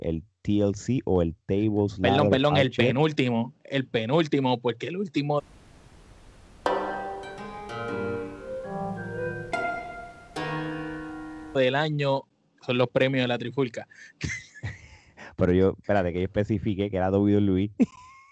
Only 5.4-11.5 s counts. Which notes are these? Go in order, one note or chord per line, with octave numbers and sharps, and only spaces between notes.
G3
G5
G#3
A#2
G2
C5
A2 E3 F#3 G3
F4 A#4 G6
D#3 F#3 B4
F5
D#3 A#3 B3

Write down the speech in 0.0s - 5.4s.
el TLC o el Tables Perdón, perdón, el penúltimo, el penúltimo, porque el último